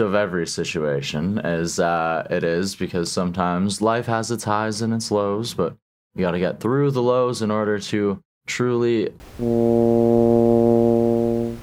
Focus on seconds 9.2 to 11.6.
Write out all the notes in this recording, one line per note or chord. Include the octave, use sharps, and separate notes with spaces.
A#2